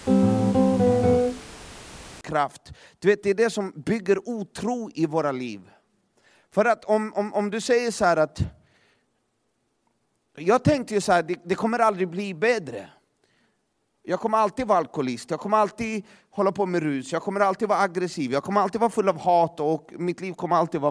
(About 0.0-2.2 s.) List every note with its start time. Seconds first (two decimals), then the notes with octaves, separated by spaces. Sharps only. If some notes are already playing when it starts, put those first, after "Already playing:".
0.07 G3 C4
0.22 A2
0.39 G3
0.55 G3 C4
0.71 A2
0.79 B3
0.86 A2
1.03 F2 B3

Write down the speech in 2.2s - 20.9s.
kraft. Du vet, det är det som bygger otro i våra liv. För att om, om, om du säger så här att jag tänkte ju så här, det, det, kommer aldrig bli bättre. Jag kommer alltid vara alkoholist, jag kommer alltid hålla på med rus, jag kommer alltid vara aggressiv, jag kommer alltid vara full av hat och mitt liv kommer alltid vara